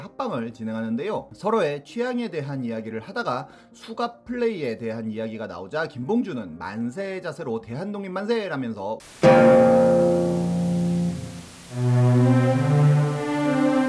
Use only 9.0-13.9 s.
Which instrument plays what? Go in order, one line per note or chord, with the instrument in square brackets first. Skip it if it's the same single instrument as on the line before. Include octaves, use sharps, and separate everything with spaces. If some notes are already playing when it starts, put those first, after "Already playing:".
[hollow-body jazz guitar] F2 A#2 C#3 F3
[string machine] B2
C4
D3
D4
C4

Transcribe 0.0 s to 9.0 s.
합방을 진행하는데요. 서로의 취향에 대한 이야기를 하다가 수갑 플레이에 대한 이야기가 나오자 김봉준은 만세 자세로 대한독립 만세라면서